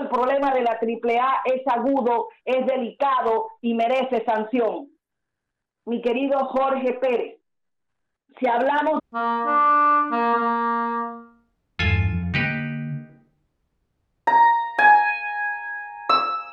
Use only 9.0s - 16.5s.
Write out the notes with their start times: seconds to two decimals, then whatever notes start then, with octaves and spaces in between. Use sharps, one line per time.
9.14 A#3
9.46 D4
10.12 A#3
10.34 A#3
11.79 E2 G2 F4 A4 G#5
12.08 F2
12.34 D3 G#3 A#3 D#4 G4 B4
14.27 A#5
14.78 G#5
16.09 E6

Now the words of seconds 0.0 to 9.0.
el problema de la AAA es agudo, es delicado y merece sanción. Mi querido Jorge Pérez, si hablamos